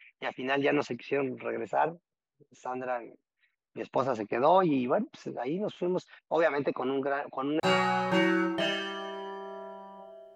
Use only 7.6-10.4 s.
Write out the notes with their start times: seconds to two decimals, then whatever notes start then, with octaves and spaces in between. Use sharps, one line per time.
7.63 B2 F#3 G#5 B5 G6
8.12 F#3 E4
8.58 G3 D#5 E5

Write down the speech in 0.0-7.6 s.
y al final ya no se quisieron regresar. Sandra, mi esposa, se quedó, y bueno, pues ahí nos fuimos, obviamente con un con un